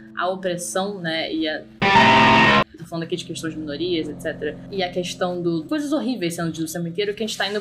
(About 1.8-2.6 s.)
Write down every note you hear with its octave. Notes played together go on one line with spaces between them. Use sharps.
G3
A2 C3 A#5
C#2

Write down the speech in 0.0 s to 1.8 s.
a opressão, né, e a